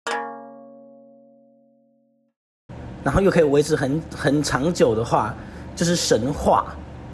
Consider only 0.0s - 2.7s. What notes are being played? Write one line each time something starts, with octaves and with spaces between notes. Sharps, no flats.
C#3 A#3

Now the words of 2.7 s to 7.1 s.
然后又可以维持很很长久的话，就是神话。